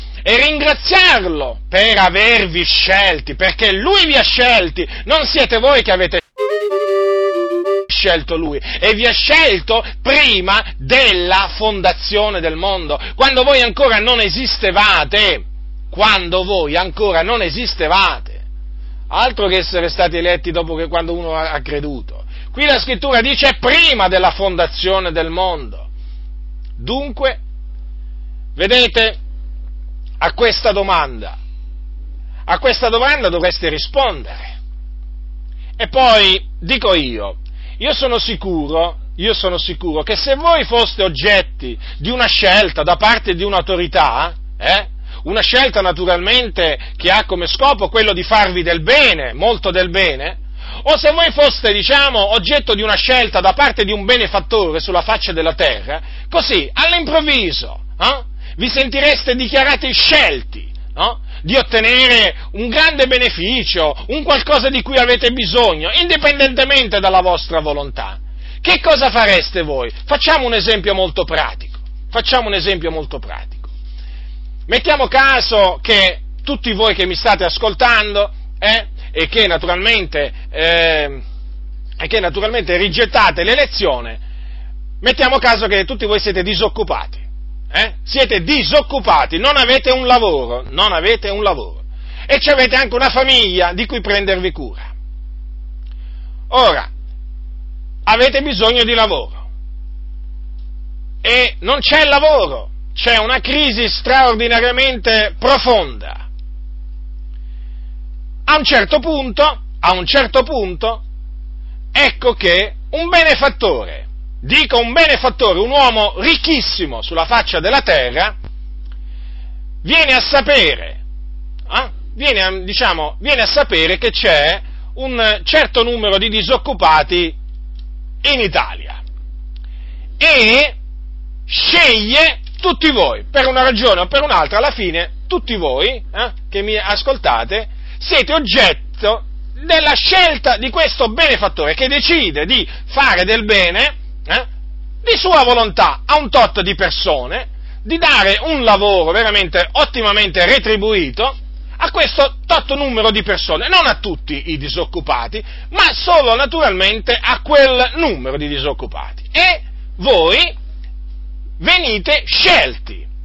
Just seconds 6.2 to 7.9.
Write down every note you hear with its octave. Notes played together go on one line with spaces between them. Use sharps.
G#4 C5
G#4 D#5
G#4
G4 D5
G#4
G4
F4
F4
G4 D5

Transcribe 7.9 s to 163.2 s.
scelto Lui, e vi ha scelto prima della fondazione del mondo, quando voi ancora non esistevate, quando voi ancora non esistevate. Altro che essere stati eletti dopo che quando uno ha creduto. Qui la scrittura dice prima della fondazione del mondo. Dunque, vedete, a questa domanda, a questa domanda dovreste rispondere. E poi, dico io, io sono sicuro, io sono sicuro che se voi foste oggetti di una scelta da parte di un'autorità, eh, una scelta naturalmente che ha come scopo quello di farvi del bene, molto del bene, o se voi foste, diciamo, oggetto di una scelta da parte di un benefattore sulla faccia della terra, così, all'improvviso, eh, vi sentireste dichiarati scelti, no? di ottenere un grande beneficio, un qualcosa di cui avete bisogno, indipendentemente dalla vostra volontà. Che cosa fareste voi? Facciamo un esempio molto pratico. Facciamo un esempio molto pratico. Mettiamo caso che tutti voi che mi state ascoltando eh, e, che eh, e che naturalmente rigettate l'elezione, mettiamo caso che tutti voi siete disoccupati, eh? siete disoccupati, non avete un lavoro, non avete un lavoro e avete anche una famiglia di cui prendervi cura. Ora, avete bisogno di lavoro e non c'è lavoro c'è una crisi straordinariamente profonda. A un certo punto, a un certo punto, ecco che un benefattore, dico un benefattore, un uomo ricchissimo sulla faccia della terra, viene a sapere, eh, viene, diciamo, viene a sapere che c'è un certo numero di disoccupati in Italia e sceglie tutti voi, per una ragione o per un'altra, alla fine, tutti voi eh, che mi ascoltate, siete oggetto della scelta di questo benefattore che decide di fare del bene eh, di sua volontà a un tot di persone, di dare un lavoro veramente ottimamente retribuito a questo tot numero di persone, non a tutti i disoccupati, ma solo naturalmente a quel numero di disoccupati. E voi venite scelti